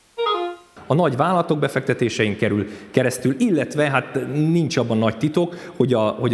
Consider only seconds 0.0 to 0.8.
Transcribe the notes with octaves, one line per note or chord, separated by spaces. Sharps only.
A#4
G#4
F4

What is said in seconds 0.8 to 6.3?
A nagy vállalatok befektetéseink kerül keresztül, illetve hát nincs abban nagy titok, hogy, a, hogy